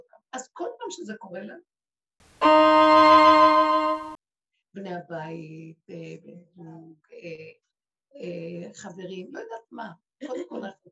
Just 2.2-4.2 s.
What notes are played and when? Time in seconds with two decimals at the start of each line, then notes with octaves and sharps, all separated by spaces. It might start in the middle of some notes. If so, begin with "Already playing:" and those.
2.42 D#4 C6